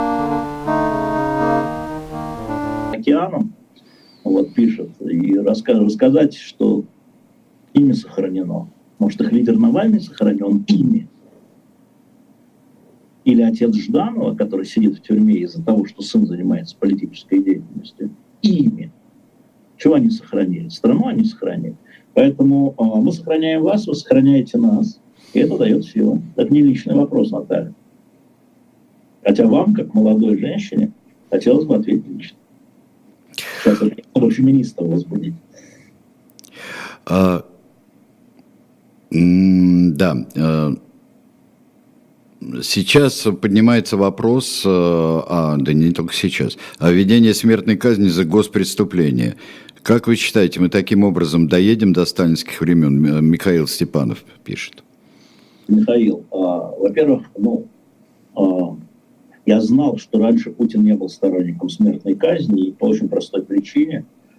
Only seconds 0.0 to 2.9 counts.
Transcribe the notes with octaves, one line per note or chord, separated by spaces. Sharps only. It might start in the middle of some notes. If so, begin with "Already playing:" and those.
Already playing: A#3 D4
D3
D4
D3
A3 D#4
C#3
C#3
A#3
D#3
D#3
A#3
A2
D4
A2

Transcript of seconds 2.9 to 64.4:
океаном, вот пишет, и раска рассказать, что имя сохранено. Может, их лидер Навальный сохранен ими. Или отец Жданова, который сидит в тюрьме из-за того, что сын занимается политической деятельностью. Ими. Чего они сохранили? Страну они сохранили. Поэтому э, мы сохраняем вас, вы сохраняете нас. И это дает силу. Это не личный вопрос, Наталья. Хотя вам, как молодой женщине, хотелось бы ответить лично. Сейчас это надо феминистов возбудить. А, да. А, сейчас поднимается вопрос, а, да не только сейчас, о введении смертной казни за госпреступление. Как вы считаете, мы таким образом доедем до сталинских времен? Михаил Степанов пишет. Михаил, а, во-первых, ну, а, я знал, что раньше Путин не был сторонником смертной казни, и по очень простой причине.